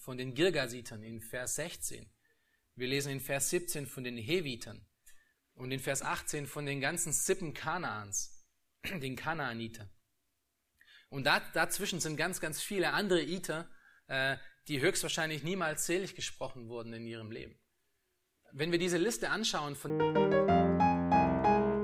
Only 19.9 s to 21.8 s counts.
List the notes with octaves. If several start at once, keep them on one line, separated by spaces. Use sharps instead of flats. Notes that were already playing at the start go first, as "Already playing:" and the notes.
Already playing: D#3
A#4
G3 A#4
C#5
F2 F5
F2 G#5
C2 G#5
G#3 G#5